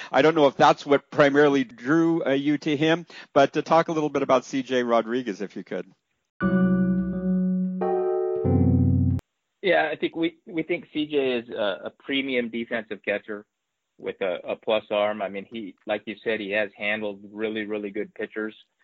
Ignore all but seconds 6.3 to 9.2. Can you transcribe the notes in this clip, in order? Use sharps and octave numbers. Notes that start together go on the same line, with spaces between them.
C2 F#3 E4 D6 F#6
F#3
F#4 A4 D#5 G5
F#2 C3 E3 B3 C4